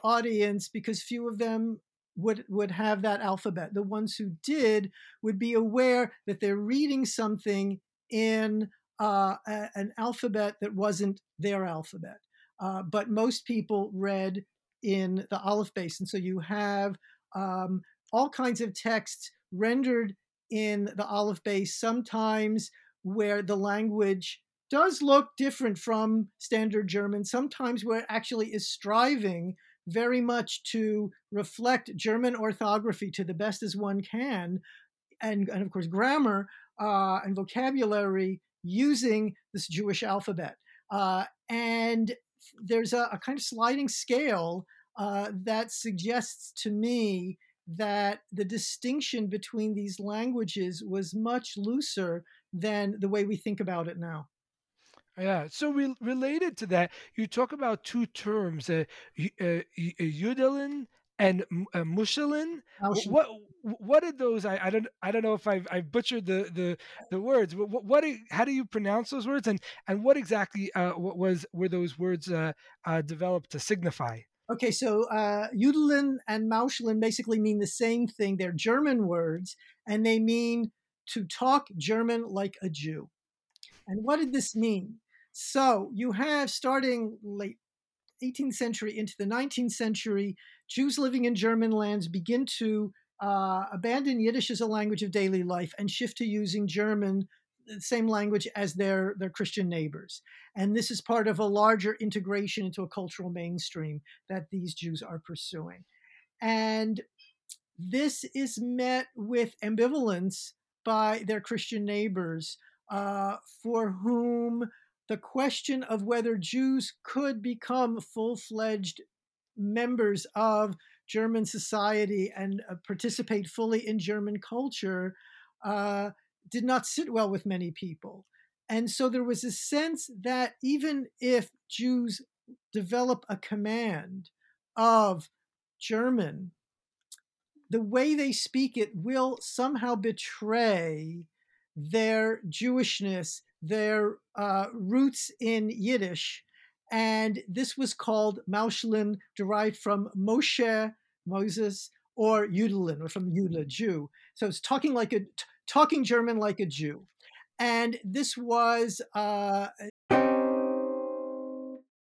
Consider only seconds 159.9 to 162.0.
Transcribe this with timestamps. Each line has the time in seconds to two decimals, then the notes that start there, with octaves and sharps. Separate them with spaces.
160.11 C4 C#4 D#4 G4